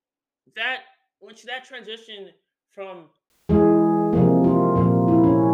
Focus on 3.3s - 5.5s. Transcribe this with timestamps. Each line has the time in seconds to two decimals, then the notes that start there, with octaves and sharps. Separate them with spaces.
3.49 E3 G#3 G#4
4.13 C3 F3 A#3
4.44 F4
4.76 A#2 F3 A#3
5.08 E4
5.24 C#4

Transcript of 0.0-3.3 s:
that when that transition from